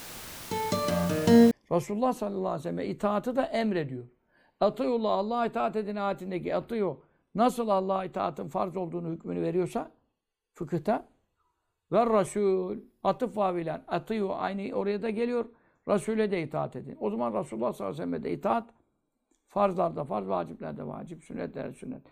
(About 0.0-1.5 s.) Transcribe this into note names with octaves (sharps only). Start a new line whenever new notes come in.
A4
D5
F2
D#3
A#3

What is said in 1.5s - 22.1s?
Resulullah sallallahu aleyhi ve sellem itaatı da emrediyor. Atıyullah, Allah'a itaat edin ayetindeki atıyor. Nasıl Allah'a itaatın farz olduğunu hükmünü veriyorsa fıkıhta ve Resul atıf vavilen atıyor aynı oraya da geliyor. Resul'e de itaat edin. O zaman Resulullah sallallahu aleyhi ve sellem de itaat farzlarda farz, vaciplerde vacip, sünnetlerde sünnet.